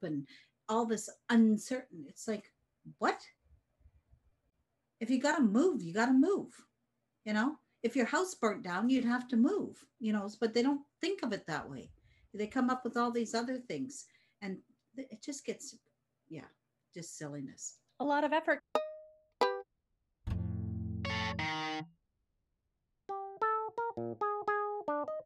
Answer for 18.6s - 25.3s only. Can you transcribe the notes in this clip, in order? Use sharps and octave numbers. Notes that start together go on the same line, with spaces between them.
D#5
G4 B4
F2 A2
A4 C#5
D#3
G4
A4
A#4
A#2
G#4
G#4
D4
D#5